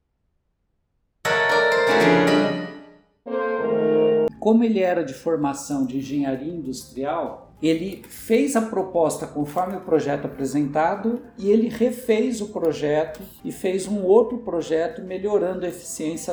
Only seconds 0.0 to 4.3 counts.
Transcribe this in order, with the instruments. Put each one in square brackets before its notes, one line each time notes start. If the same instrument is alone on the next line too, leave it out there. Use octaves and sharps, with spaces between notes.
[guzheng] A4 A#4 C#5 D#5 E5 F#5
A#4 D5
C5
A3 C4 C#4 E4 F#4 G#4
F2 C#3 D4
G3 D4 D#5 B5
[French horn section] A#3 C4 A4 C5
F2 G#2 D#3 A3 A#4